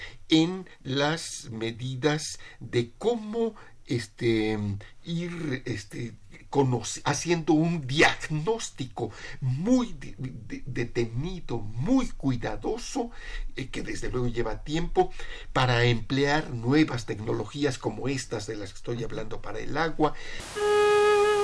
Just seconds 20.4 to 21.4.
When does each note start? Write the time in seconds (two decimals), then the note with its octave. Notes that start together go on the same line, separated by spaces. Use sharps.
20.60 G#4